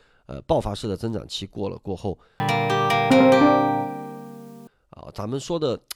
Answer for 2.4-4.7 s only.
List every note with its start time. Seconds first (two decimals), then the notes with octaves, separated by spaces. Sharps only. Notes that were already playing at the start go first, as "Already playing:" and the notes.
Already playing: A#2 D3 G3
2.49 A#3
2.70 G4
2.90 A#3
3.11 A#3 C4
3.21 C4
3.32 G4
3.41 D4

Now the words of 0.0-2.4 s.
呃爆发式的增长期过了过后